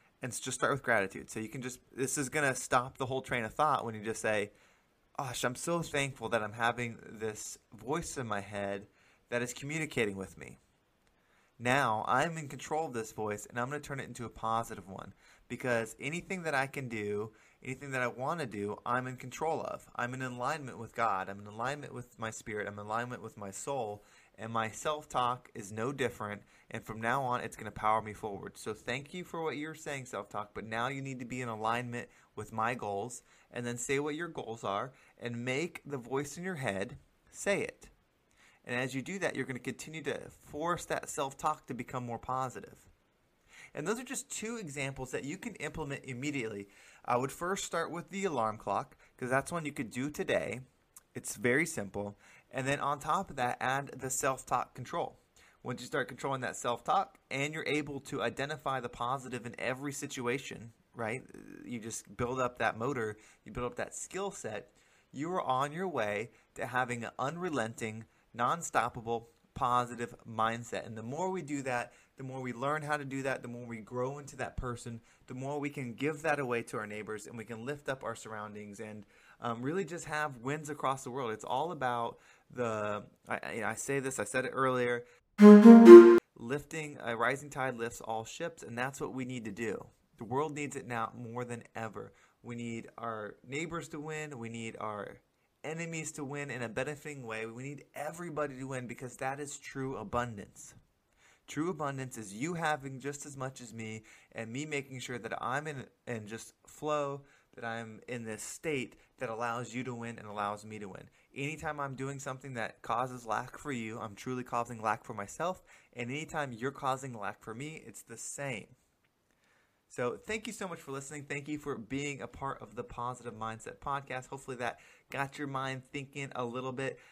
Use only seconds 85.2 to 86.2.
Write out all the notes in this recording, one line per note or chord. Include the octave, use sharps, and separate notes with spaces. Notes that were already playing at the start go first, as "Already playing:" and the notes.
G#3
A#3
F4